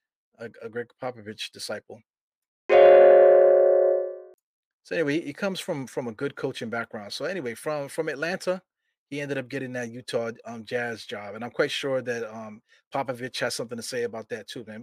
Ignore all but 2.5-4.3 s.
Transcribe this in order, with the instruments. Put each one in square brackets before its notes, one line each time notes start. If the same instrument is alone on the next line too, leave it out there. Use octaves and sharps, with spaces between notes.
[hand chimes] F#4 G#4 C5 C#5 D#5 F5